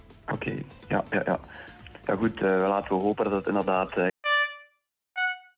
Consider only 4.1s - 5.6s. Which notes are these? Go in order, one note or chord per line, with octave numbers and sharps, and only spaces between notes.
D5
F#5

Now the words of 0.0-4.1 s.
Oké, okay. ja, ja, ja. Ja goed, laten we hopen dat het inderdaad